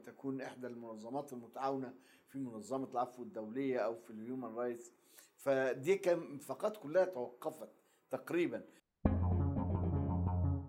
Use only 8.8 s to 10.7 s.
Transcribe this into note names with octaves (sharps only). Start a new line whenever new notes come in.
F2 G#3 C4
F2
F3 G#3
C#3
F2 G#3 C4
E3 G3
F2
E3 G3
C#3 F3 G#3
F2
F2
C#3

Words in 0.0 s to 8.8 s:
تكون إحدى المنظمات المتعاونة في منظمة العفو الدولية أو في ال Human Rights فدي كان فقط كلها توقفت تقريبا.